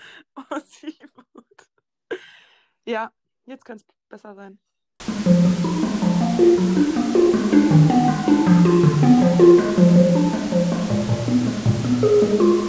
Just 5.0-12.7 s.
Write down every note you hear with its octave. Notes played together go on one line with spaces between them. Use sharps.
G#3
F3
F3
D#4
G#3
F3
A#3
F4
F#3
D4
A#3
F4
G#3
D4
D#3
B3
G#3
D4
F3
F4
D3
B3
F3
F4
G#3
F3
F3
D4
G#3
F3
G#3
A#2
A#2
B3
G#3
A#2
B3
G#4
G#3
F4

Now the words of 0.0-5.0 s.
Oh, Seafood. Ja, jetzt kann es besser sein.